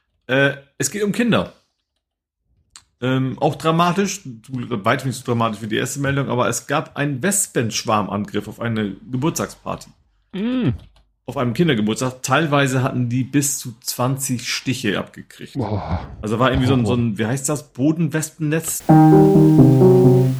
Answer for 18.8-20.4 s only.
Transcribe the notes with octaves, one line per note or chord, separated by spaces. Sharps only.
D#3 G5
G3
D#3
C3
F#3
C3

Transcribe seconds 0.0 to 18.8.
Äh, es geht um Kinder. Ähm, auch dramatisch, weit nicht so dramatisch wie die erste Meldung, aber es gab einen Wespenschwarmangriff auf eine Geburtstagsparty. Mm. Auf einem Kindergeburtstag. Teilweise hatten die bis zu 20 Stiche abgekriegt. Boah. Also war irgendwie oh. so, ein, so ein, wie heißt das, Bodenwespennetz?